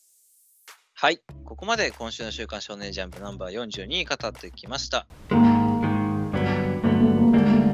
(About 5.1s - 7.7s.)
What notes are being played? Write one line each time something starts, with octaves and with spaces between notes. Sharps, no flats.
G#2 D#3 G#3 A#3
G#2 D#3 G#3
G2 D3 F#3 B3
G2 D3 F#3 A3 B3
A3
A#3
D2 D3 G3 G#3 A#3
A3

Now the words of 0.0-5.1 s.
はい。ここまで今週の週刊少年ジャンプナンバー42語ってきました。